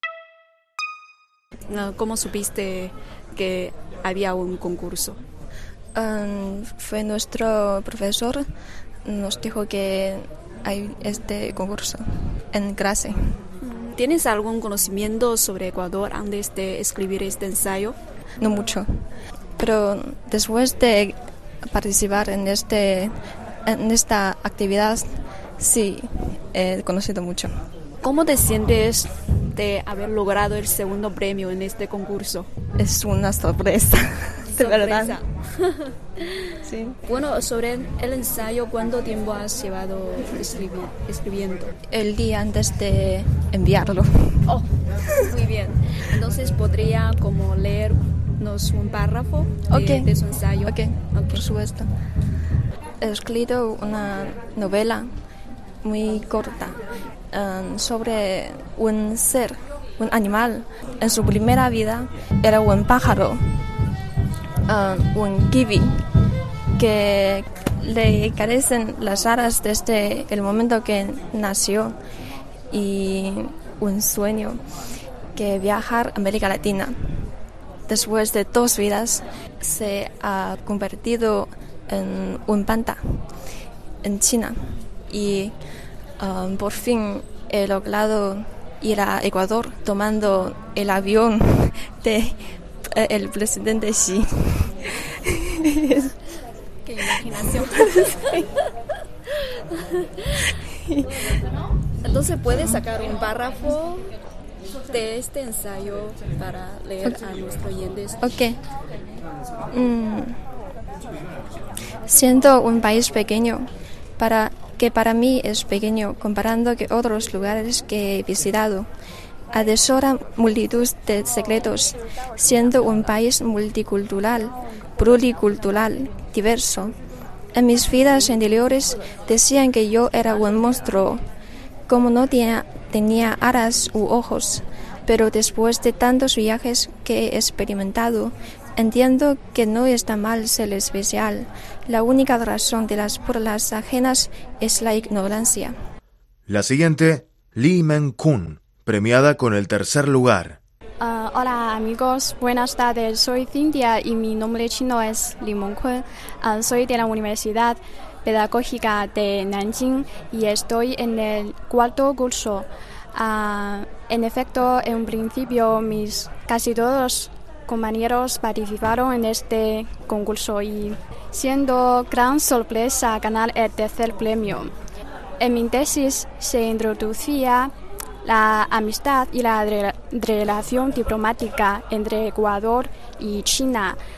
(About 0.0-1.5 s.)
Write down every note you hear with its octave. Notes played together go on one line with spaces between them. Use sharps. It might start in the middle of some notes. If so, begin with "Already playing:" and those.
E5
D#6